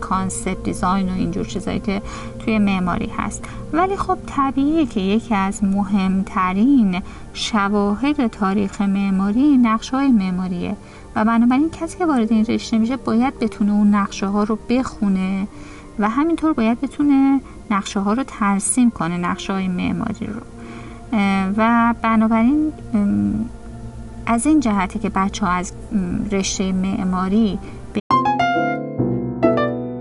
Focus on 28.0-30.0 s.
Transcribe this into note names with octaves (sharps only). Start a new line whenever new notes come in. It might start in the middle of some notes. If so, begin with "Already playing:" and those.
C3 F3 B3 C6
G#5
F5
D3 A3 C4 E4 B4
C2 B2 B3 F4
B2 B3 E4 A4 E5
D5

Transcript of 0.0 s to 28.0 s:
concept design و اینجور چیزایی که توی معماری هست. ولی خب طبیعیه که یکی از مهمترین شواهد تاریخ معماری نقشه های معماریه. و بنابراین کسی که وارد این رشته میشه باید بتونه اون نقشه ها رو بخونه و همینطور باید بتونه نقشه ها رو ترسیم کنه نقشه های معماری رو. و بنابراین از این جهتی که بچه ها از رشته معماری به